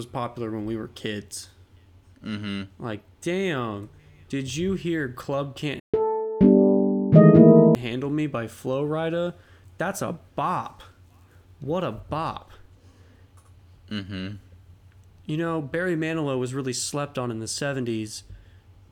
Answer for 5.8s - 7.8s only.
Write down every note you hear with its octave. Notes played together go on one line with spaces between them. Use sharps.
A4
G3 B3 D4
D#3 E3 G#3 A3 D#5
A3 A#3 E4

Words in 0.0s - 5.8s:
popular when we were kids. Mm-hmm. Like, damn, did you hear "Club Can't